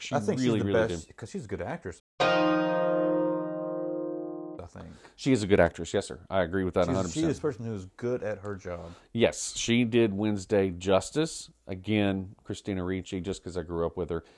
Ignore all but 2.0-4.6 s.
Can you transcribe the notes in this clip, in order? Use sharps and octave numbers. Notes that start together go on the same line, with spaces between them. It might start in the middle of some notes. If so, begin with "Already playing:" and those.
D#3 F3 D#4